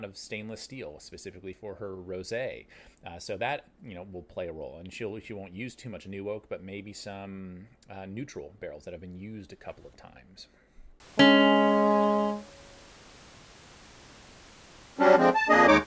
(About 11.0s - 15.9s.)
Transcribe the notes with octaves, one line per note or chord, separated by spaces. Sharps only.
G#3 C#4
F#3 G3 C#4 D4
D3 F3 G#3 C4
A5
F2 A#3 D4 G#4 D#5
D#2 G#3 D#4 C#5 D6